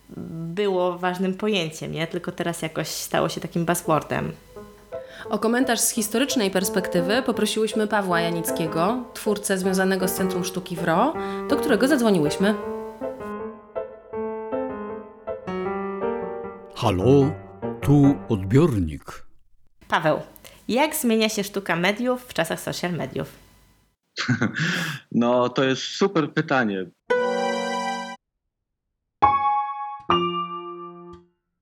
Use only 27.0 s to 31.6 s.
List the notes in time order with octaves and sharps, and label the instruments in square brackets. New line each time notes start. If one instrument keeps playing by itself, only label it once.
[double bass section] F#3 A#3 [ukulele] B4 [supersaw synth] G5 B5
[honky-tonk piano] G#5 C#6
F3 D6 F7